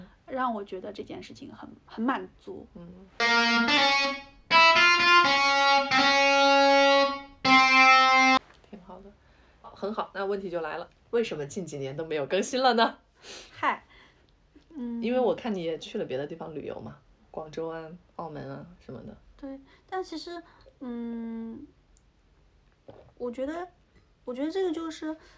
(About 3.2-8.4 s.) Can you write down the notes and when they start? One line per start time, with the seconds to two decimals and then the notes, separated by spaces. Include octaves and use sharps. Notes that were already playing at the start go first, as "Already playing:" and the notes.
Already playing: A#3
3.68 D4
3.78 C#4
4.52 E4
4.76 F4
5.00 F4
5.25 C#4
5.92 C4
5.99 C#4
7.45 C4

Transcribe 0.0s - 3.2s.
让我觉得这件事情很很满足，嗯，